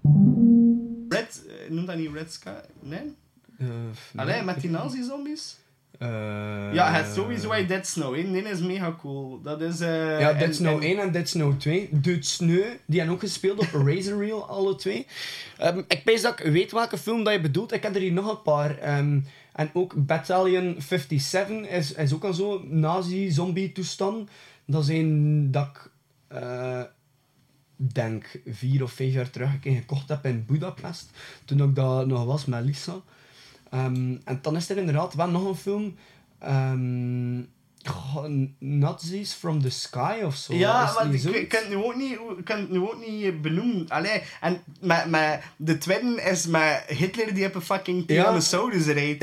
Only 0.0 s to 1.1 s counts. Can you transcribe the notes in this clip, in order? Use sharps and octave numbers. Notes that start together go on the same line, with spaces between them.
D3
G3
B3
A#3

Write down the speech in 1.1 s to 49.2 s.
Red, eh, noemt dat niet Red Sky? Nee? Allee, nee, met die nazi-zombies? Eh, Ja, het is sowieso bij Dead Snow. Hè. Nee, is mega cool. Dat is... eh, Ja, Dead en- Snow en- 1 en Dead Snow 2. Dead Snow, die hebben ook gespeeld op Razor Reel, alle twee. Ehm, ik weet dat ik weet welke film dat je bedoelt. Ik heb er hier nog een paar. Ehm, en ook Battalion 57 is, is ook al zo nazi-zombie toestand. Dat is een dat ik eh, denk vier of vijf jaar terug een keer gekocht heb in Budapest. Toen ik dat nog was met Lisa. Ehm, en dan is er inderdaad wel nog een film. ehm, Nazis from the Sky of zo. Is Ja, maar ik, kan het nu ook niet, ik kan het nu ook niet benoemen. Allee, en met, met de tweede is met Hitler die op een fucking Tyrannosaurus rijdt.